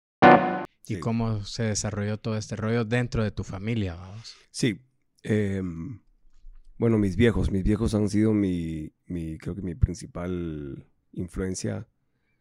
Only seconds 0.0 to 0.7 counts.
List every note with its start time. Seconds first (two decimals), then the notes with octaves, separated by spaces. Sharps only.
0.22 D#3 F#3 B3 D4 F4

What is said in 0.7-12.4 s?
y sí. cómo se desarrolló todo este rollo dentro de tu familia, vamos. Sí. Eh, bueno, mis viejos, mis viejos han sido mi, mi creo que mi principal influencia,